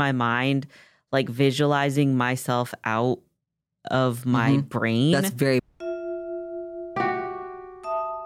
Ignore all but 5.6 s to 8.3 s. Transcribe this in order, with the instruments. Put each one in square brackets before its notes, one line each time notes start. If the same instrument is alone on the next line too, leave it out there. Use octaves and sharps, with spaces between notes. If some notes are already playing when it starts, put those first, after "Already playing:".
[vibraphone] F4 E5
[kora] F#4 G4
[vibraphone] E5 A5 D#6